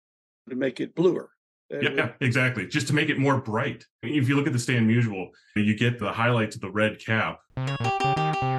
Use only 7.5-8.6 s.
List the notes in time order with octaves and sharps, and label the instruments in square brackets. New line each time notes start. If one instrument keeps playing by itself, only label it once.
[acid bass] C3
[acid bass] C#3 [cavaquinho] C#5
[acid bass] A#2
[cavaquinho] G4
[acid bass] C#3 [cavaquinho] G4
[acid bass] D#3 [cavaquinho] G4
[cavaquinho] G4
[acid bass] C3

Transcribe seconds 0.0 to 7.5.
To make it bluer. Yeah, yeah, exactly. Just to make it more bright. If you look at the Stan Musial, you get the highlights of the red cap,